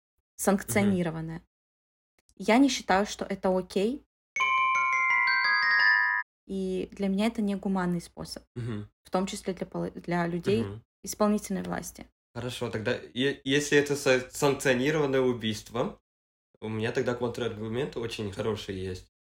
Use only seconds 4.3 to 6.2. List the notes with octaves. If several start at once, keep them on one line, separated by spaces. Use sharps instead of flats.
C#7
C6 D7
D7
F6 C#7
C7
B5 B6
G6
D#6 G#6
A#6
G#6
B5 A6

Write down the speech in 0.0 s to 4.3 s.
санкционированное. Я не считаю, что это окей,